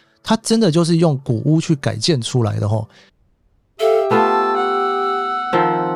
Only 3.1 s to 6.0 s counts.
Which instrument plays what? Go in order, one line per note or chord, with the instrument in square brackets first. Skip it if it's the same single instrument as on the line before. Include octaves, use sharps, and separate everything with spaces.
[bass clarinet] G4 [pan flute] A4 [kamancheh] E5 F5
[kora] A3 B3 F4 [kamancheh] A5 [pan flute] E6
[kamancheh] F#5
[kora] D#3 F3 C4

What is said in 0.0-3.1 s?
它真的就是用古屋去改建出来的哦。